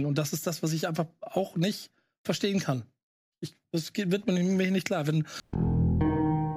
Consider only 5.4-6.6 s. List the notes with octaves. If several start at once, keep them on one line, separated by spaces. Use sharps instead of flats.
E1
D#3